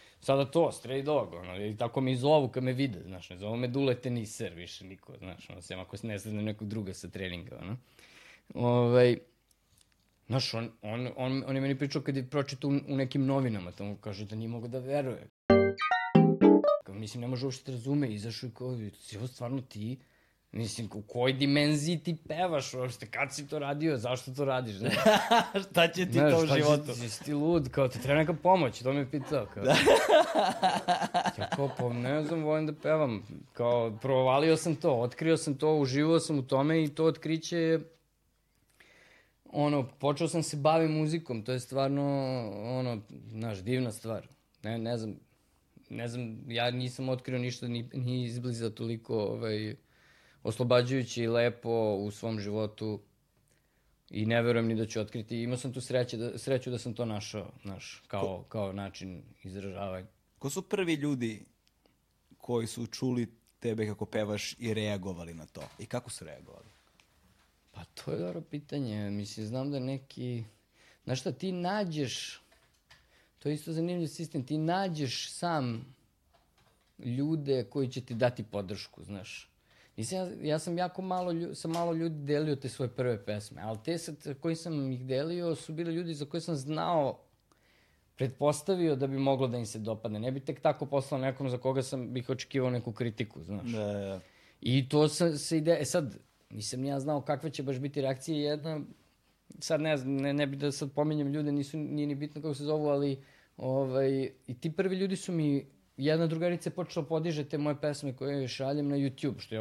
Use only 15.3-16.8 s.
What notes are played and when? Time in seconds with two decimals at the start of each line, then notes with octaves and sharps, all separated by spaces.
15.50 G2 A#3 G4 D5 G6 C7
15.78 D#6 G6 A#6 B6 C#7 D7
15.91 F#5 A#5 F6 A#6 B6
16.15 E3 G#3 A#3 C4 G4
16.41 G3 A#3 D4 E4 G#4 A4
16.64 D5 D#5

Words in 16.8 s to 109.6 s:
Kao, mislim, ne može uopšte da razume, izašao i kao, ovo stvarno ti? Mislim, u kojoj dimenziji ti pevaš uopšte, kad si to radio, zašto to radiš, znaš? Šta će ti Znaš, to u šta životu? Jesi ti lud, kao ti treba neka pomoć, to me je pitao. Kao. ja kao, pa ne znam, volim da pevam. Kao, provalio sam to, otkrio sam to, uživao sam u tome i to otkriće je ono, počeo sam se bavim muzikom, to je stvarno, ono, znaš, divna stvar. Ne, ne znam, ne znam, ja nisam otkrio ništa ni, ni izbliza toliko ovaj, oslobađajuće i lepo u svom životu i ne verujem ni da ću otkriti. Imao sam tu sreće da, sreću da sam to našao, znaš, kao, kao način izražavanja. Ko su prvi ljudi koji su čuli tebe kako pevaš i reagovali na to? I kako su reagovali? Pa to je dobro pitanje. Mislim, znam da neki... Znaš šta, ti nađeš... To je isto zanimljiv sistem. Ti nađeš sam ljude koji će ti dati podršku, znaš. Nisam, ja, ja sam jako malo, lju, sam malo ljudi delio te svoje prve pesme, ali te sad koji sam ih delio su bili ljudi za koje sam znao pretpostavio da bi moglo da im se dopadne. Ne bi tek tako poslao nekom za koga sam bih očekivao neku kritiku, znaš. Da, I to se, se ide, e sad, nisam ni ja znao kakve će baš biti reakcije jedna, sad ne znam, ne, ne bi da sad pominjem ljude, nisu, nije ni bitno kako se zovu, ali ovaj, i ti prvi ljudi su mi, jedna drugarica je počela podiže te moje pesme koje joj šaljem na YouTube, što ja